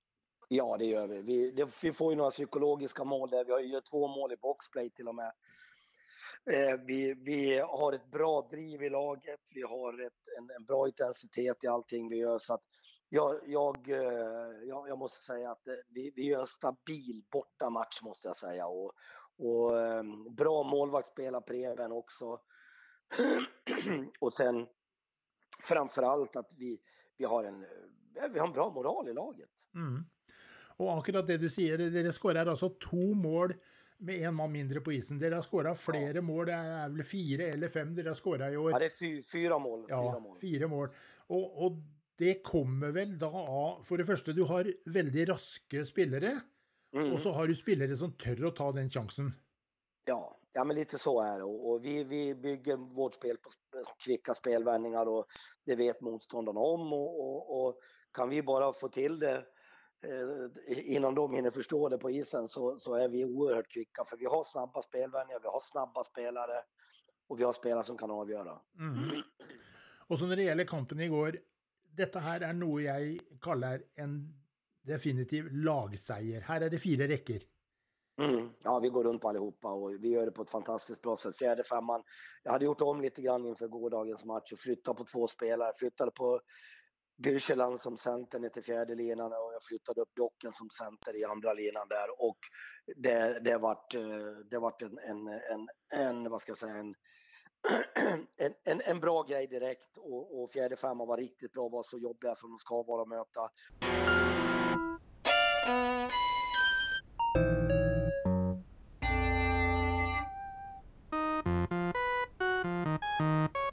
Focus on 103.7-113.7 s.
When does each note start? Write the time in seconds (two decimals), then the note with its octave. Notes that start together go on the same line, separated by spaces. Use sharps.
103.82 E2 B2 F3 F#4
104.07 F6
104.38 E4
105.24 D5 F5
105.65 B3
106.11 B5 C7
106.56 G6
107.19 A#5
107.35 A#1 D#3 E3 C5
107.70 C#5
108.25 F#2 F#3
109.03 A#1 F2 D4 G5
111.12 D#4
111.46 F2
111.71 F3
111.95 B4
112.40 F#4
112.64 F3
112.85 D#3
113.02 G#5
113.19 D#3
113.55 C#5